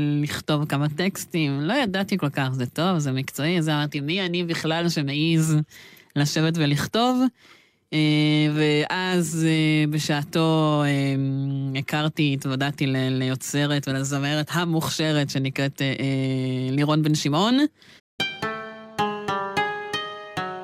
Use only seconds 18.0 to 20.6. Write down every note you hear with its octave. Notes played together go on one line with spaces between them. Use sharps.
G5
A3
G#3
G3
G#4
D#5
F#3